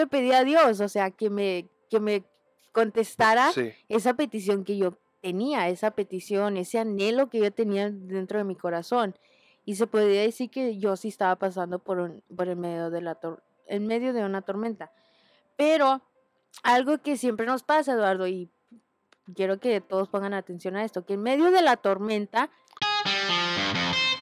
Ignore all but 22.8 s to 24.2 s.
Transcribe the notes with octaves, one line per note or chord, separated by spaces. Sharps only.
G#4
G3
F3
G2
F2
C5